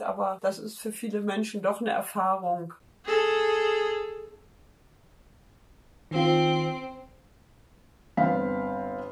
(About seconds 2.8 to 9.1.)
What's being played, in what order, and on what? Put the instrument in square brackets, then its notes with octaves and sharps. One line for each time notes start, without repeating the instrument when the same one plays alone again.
[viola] G#4 A4
[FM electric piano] D#3 F4 [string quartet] C4
[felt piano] G1 B3 C4 F5 B6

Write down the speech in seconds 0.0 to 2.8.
Aber das ist für viele Menschen doch eine Erfahrung.